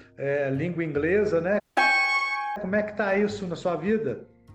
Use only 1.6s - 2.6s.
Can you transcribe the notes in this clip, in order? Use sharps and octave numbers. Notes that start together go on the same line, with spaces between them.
G5 G#5 C#6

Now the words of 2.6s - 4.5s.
Como é que está isso na sua vida?